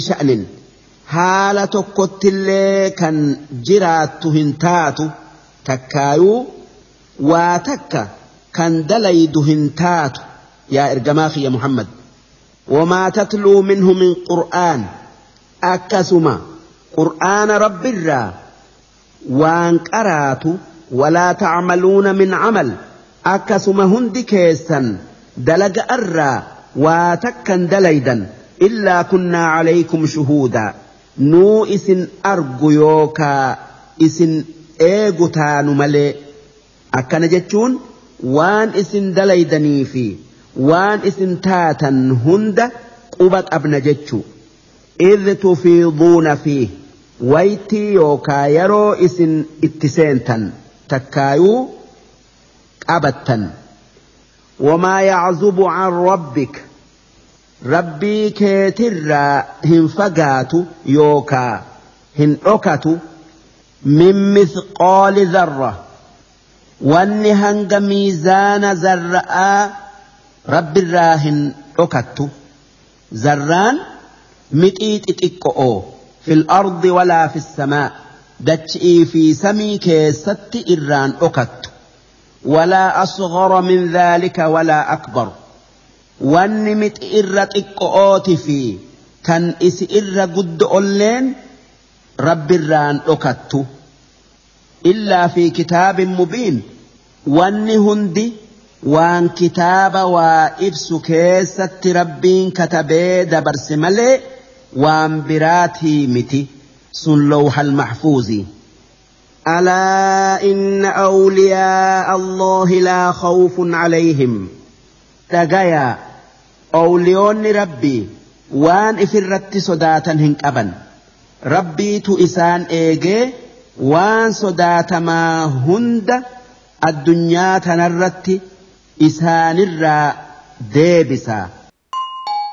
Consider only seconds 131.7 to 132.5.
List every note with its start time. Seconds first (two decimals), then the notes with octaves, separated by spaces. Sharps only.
131.93 C6
132.27 G#5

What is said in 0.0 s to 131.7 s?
شأن. حالة قتل كان جرات هنتات تكايو واتك كان دليد هنتات يا إرجماخي يا محمد. وما تتلو منه من قرآن. أكسما. قرآن رب الرا. وانقرات ولا تعملون من عمل. أكسما هندكيسا دلق الرّا. Kunnaa calaykum shuhuudaa nuu isin argu yookaa isin eegu taanu malee akkana jechuun waan isin dalaydanii fi waan isin taatan hunda quba qabna jechuu idh tufiiduuna fiih waytii yookaa yeroo isin itti seentan takkaayuu qabattan وما يعزب عن ربك. ربي كيتر هن فقات يوكا. هن أكت من مثقال ذرة. ونهنق ميزان ذرة رب الراهن أكت زران متئت اتكؤو في الأرض ولا في السماء. دتشئي في سمي كيستي إران أكت ولا أصغر من ذلك ولا أكبر. ونمت إر تكؤوت في. تن إس إر قد أولين رب الران أكدت إلا في كتاب مبين. ون هندي وان كتاب وإبس كيسة ربين كتبه دبر سملي وان براتي متي. سن لوح المحفوظي. ألا إن أولياء الله لا خوف عليهم. دقايا أوليون ربي وان إفرت صداتا هنك أبا ربي تو إسان إيجي وان صداتا ما هند الدنيا تنرت إسان الرا ديبسا.